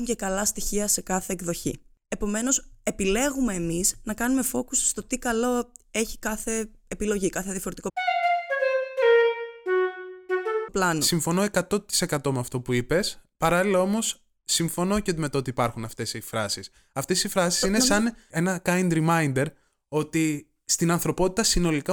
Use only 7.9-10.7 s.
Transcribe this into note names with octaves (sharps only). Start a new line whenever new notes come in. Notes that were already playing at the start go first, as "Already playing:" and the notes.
F#5
F5
F5
C#5
C5
C5
A#4
F#4
F#4
A4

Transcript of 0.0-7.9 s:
και καλά στοιχεία σε κάθε εκδοχή. Επομένως, επιλέγουμε εμείς να κάνουμε focus στο τι καλό έχει κάθε επιλογή, κάθε διαφορετικό